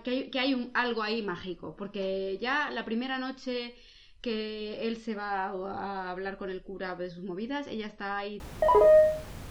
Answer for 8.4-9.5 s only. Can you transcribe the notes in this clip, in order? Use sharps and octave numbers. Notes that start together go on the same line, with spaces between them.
D#5
B5
G#4
D#5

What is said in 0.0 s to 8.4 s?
que hay, que hay un, algo ahí mágico. Porque ya la primera noche que él se va a hablar con el cura de sus movidas, ella está ahí